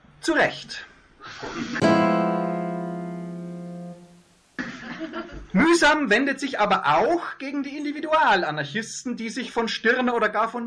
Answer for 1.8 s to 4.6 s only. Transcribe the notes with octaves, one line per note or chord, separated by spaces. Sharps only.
F3 G#3 B3 E4